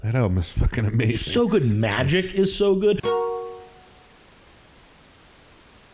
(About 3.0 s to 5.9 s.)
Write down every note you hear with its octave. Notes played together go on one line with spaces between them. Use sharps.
F#4 A#4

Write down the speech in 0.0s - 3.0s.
That album is fucking amazing. So good. Magic is so good.